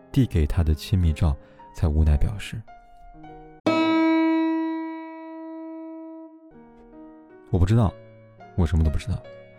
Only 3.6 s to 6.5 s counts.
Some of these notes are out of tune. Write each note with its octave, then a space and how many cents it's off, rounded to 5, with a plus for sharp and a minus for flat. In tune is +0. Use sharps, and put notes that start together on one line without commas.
E4 -35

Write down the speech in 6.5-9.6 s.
：“我不知道，我什么都不知道。